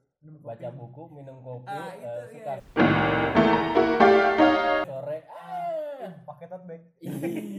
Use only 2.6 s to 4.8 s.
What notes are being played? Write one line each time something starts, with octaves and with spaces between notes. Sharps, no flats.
C2 A2 D#3 A#3
E2 E3 A3 A#3
A#5
A#3 E4 F#4
A3 G4 D5 F5
D#4 C#5 F5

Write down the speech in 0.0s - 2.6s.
Baca buku minum kopi Ah, eh, itu, suka iya.